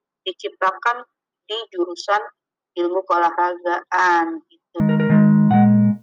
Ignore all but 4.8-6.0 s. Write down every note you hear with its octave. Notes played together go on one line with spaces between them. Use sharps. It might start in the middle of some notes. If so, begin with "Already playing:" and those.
Already playing: D#3 G#3
A#4
A#4
D#3 G#3
A#2 G#3 F#5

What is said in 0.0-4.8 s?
diciptakan di jurusan ilmu keolahragaan gitu.